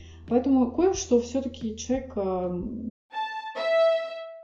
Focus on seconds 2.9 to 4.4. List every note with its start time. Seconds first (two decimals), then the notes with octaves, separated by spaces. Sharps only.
3.13 A5
3.56 E5